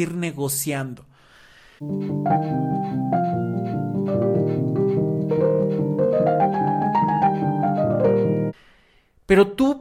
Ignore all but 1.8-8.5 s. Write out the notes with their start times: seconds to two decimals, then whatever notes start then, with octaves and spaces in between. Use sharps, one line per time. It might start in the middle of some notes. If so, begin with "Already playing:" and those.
Already playing: D3
1.89 G3
2.09 D3
2.26 F5
2.30 D#3 G5
2.51 C3
2.71 G3
2.91 C3
3.12 F3 F5
3.33 A#2
3.53 G3
3.73 D3
3.94 G3
4.08 D5
4.14 A#2
4.22 G4
4.34 D#3 G4
4.55 C3
4.76 G3 G4
4.97 D#3
5.17 G3
5.31 A#4
5.37 D#3 C5
5.44 A#4
5.58 G3
5.79 D3
5.98 A#3 C5
6.13 D#5
6.20 D#3
6.26 F5
6.40 G3 G5
6.54 G#5
6.61 D3
6.67 G#5
6.80 G#3 G#5
6.95 A#5
7.02 D#3
7.08 G#5
7.22 G3 G5
7.42 D3
7.63 G3 F5
7.77 D#5
7.83 A#2
7.90 D5
8.00 C5
8.04 G3 A#4
8.25 D#3